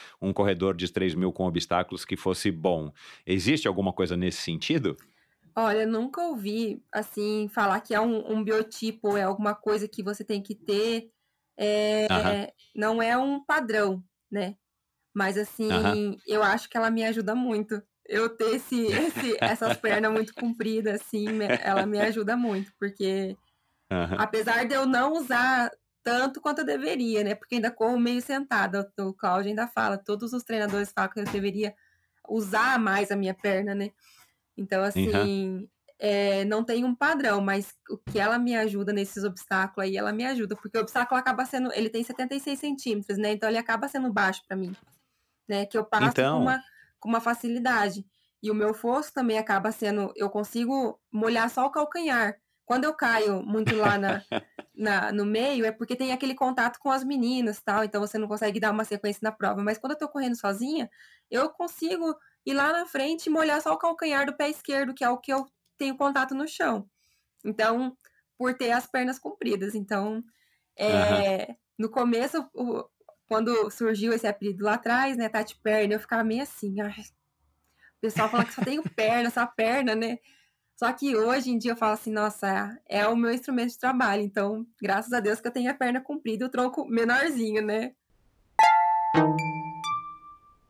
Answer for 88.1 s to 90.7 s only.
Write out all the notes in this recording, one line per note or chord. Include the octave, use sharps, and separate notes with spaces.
F5 G#5 A5 B6
D#3 E3 D#4
D7
D6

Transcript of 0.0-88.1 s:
um corredor de 3 mil com obstáculos que fosse bom. Existe alguma coisa nesse sentido? Olha, nunca ouvi assim falar que é um, um biotipo, é alguma coisa que você tem que ter. É. Não é um padrão, né? Mas assim, eu acho que ela me ajuda muito. Eu ter esse, esse- essas pernas muito compridas, assim, ela me ajuda muito, porque apesar de eu não usar tanto quanto eu deveria, né? Porque ainda corro meio sentada. O Cláudio ainda fala, todos os treinadores falam que eu deveria usar mais a minha perna, né? Então, assim, é, não tem um padrão, mas o que ela me ajuda nesses obstáculos aí, ela me ajuda, porque o obstáculo acaba sendo, ele tem 76 centímetros, né? Então ele acaba sendo baixo para mim, né? Que eu passo Então. com, uma, com uma facilidade. E o meu fosso também acaba sendo, eu consigo molhar só o calcanhar. Quando eu caio muito lá na, na- no meio, é porque tem aquele contato com as meninas tal, então você não consegue dar uma sequência na prova. Mas quando eu tô correndo sozinha, eu consigo ir lá na frente e molhar só o calcanhar do pé esquerdo, que é o que eu tenho contato no chão. Então, por ter as pernas compridas. Então, é, no começo, o- quando surgiu esse apelido lá atrás, né, Tati Perna, eu ficava meio assim, ai, o pessoal fala que só tenho perna, só perna, né? Só que hoje em dia eu falo assim, nossa, é o meu instrumento de trabalho, então, graças a Deus que eu tenho a perna comprida e o tronco menorzinho, né?